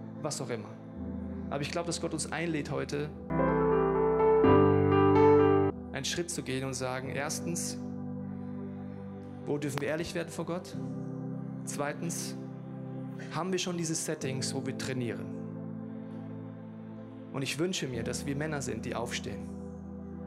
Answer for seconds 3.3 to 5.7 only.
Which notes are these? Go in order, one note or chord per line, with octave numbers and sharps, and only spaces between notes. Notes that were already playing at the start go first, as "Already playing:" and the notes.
Already playing: C2 E3
C5
A4
A4
G4
A4
A4
G2 D3 G4
G4
A4
G4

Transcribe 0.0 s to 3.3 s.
was auch immer. Aber ich glaube, dass Gott uns einlädt, heute